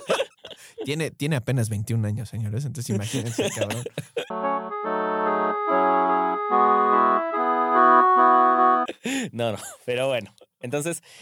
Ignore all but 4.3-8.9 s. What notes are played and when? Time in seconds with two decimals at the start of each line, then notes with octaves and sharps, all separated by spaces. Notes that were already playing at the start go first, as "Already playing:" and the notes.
Already playing: F#3 A3
4.42 C#4 C#5
4.70 G#4
4.84 F#3 A3 D#4 A4
5.25 G#4
5.67 F#3 C#4 E4
6.08 G#4
6.50 G#3 B3 F#4
6.92 E4 E5
7.33 B3 E4 G#4
7.75 F#4
8.17 B3 E4
8.58 F#4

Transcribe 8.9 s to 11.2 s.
no, no, pero bueno. Entonces,